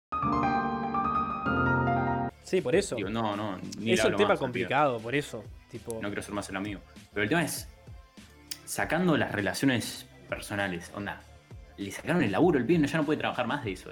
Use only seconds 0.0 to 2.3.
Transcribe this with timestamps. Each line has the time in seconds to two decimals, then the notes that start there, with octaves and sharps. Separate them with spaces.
0.12 D#6
0.22 D2 D3 G3 A#3 D6
0.32 C6
0.43 G5
0.83 G5
0.94 D6
1.04 D#6
1.15 D#6
1.30 D#6
1.45 F2 C3 G3 A#3 F6
1.56 D#6
1.66 A#5
1.87 F5
1.96 G5
2.07 A#5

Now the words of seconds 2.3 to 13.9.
sí, por eso. Digo, no, no, ni es un tema más complicado, por eso. Tipo, No quiero ser más el amigo. Pero el tema es, sacando las relaciones personales, onda. Le sacaron el laburo, el pibe ya no puede trabajar más de eso.